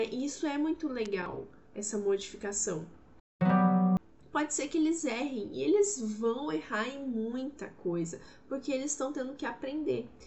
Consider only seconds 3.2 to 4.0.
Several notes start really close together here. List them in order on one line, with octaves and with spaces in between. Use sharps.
F#3 B3 G3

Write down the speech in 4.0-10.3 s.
Pode ser que eles errem e eles vão errar em muita coisa, porque eles estão tendo que aprender.